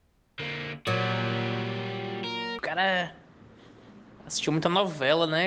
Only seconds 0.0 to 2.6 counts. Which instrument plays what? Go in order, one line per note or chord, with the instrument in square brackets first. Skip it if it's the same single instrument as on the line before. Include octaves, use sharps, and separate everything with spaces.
[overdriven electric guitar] D3 A#3
[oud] A#2 F#3 [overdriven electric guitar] G3 F#4
[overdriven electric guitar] A#4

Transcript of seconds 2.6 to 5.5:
O cara assistiu muita novela, né?